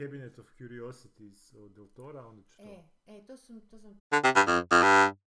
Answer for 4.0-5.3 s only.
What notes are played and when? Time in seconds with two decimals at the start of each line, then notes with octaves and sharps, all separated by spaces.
4.12 D3
4.24 C3
4.36 G2
4.47 F2
4.71 F2
4.82 G2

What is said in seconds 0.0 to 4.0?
Cabinet of Curiosities od Del Tora, onda ću to E, e, to, sam, to sam